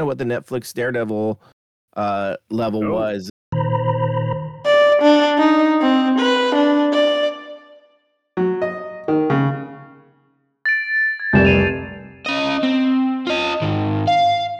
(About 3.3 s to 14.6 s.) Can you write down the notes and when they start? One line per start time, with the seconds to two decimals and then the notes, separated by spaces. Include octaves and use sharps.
3.52 A#2 D#3 C5 A#5 B5
4.65 D5
5.02 D4
5.38 D#4
5.81 C4
6.19 B4
6.55 D4
6.92 D5
8.37 F#3
8.62 D#5
9.08 D#3
9.30 C#3
10.65 A6 D7
11.20 G#6
11.33 F1 C2 G6 E7
11.45 C7 D#7 F7
12.26 C#4 D#5
12.63 C4
13.27 F4 D#5
13.62 G#2 D#3
14.07 F5